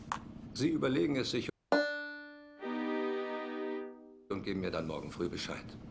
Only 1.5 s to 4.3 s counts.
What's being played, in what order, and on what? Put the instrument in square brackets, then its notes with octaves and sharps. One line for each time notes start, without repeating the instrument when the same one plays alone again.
[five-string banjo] D4
[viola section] B3 D#4 G4